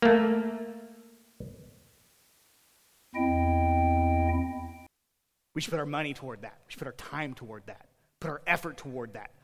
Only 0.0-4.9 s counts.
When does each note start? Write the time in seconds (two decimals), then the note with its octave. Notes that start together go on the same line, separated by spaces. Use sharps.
0.02 A3 A#3
3.15 E2 C4 E4 D#5 G5